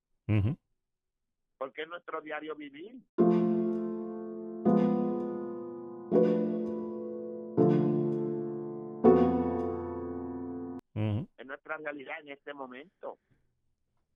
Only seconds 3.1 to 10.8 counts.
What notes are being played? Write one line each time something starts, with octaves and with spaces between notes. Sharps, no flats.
F3 A3 F4
F3 G#3 B3
F3 A3 D4 F#4 B4
D3 F3 A3 F4 A4
F2 F3 B3 F#4 A4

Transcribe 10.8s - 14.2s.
es nuestra realidad en este momento.